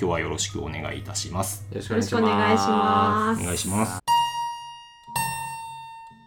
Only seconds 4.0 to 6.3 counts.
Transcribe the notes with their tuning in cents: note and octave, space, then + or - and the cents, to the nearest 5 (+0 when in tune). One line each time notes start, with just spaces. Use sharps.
A#5 +20
A#5 -45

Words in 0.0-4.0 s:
今日はよろしくお願いいたします。よろしくお願いしますお願いします。